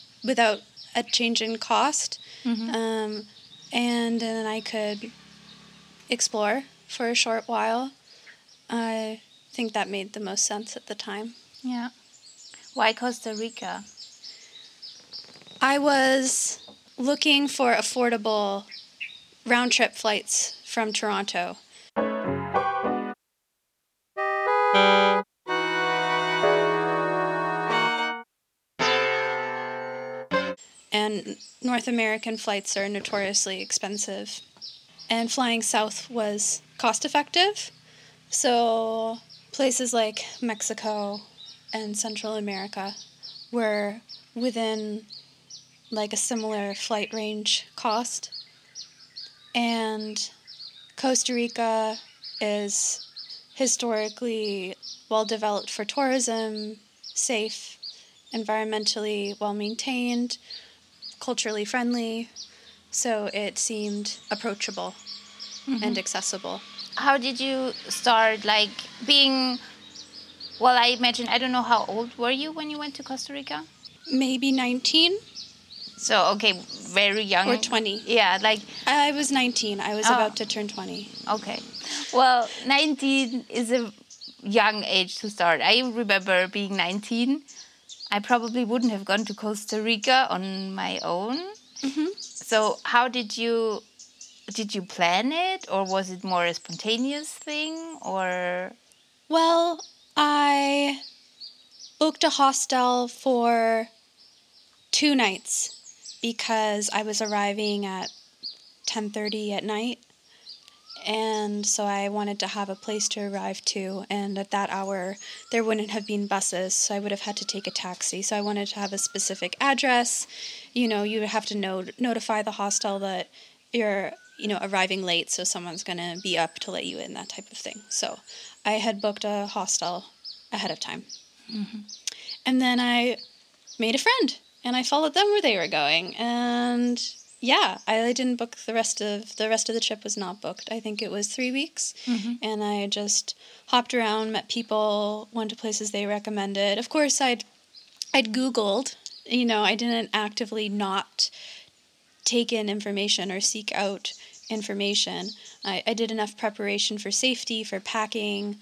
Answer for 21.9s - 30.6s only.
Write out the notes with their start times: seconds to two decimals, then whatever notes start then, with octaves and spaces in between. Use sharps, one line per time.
21.96 A3 C#4 D#4 B4 C#5
22.24 F#2 C#3
22.54 G4 B4 C5 G5 C#6 D6
22.83 G#3 B3 D4 F#4
24.17 G4 D#5
24.46 G#4 B4
24.74 G3
25.48 E3 D#4 F#4 B4 F#5
26.43 G#4 D5 E5
27.67 A#3 F#5
28.79 C3 B3 A4
30.31 F#2 C5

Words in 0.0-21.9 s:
without a change in cost. Mm-hmm. Um, and then I could explore for a short while. I think that made the most sense at the time. Yeah. Why Costa Rica? I was looking for affordable round trip flights from Toronto,